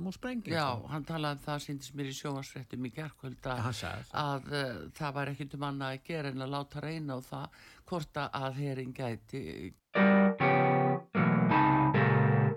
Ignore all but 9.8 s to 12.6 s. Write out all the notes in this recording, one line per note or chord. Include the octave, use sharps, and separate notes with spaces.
G3 F#4 A#4 D5
C#3 F3 B3 C#4 G4
B2 E3 F#3 A3 A#3
C#2 C3 D#4 G#5 A5 B5
A#2 C#3 G#3 G4 A4 A#4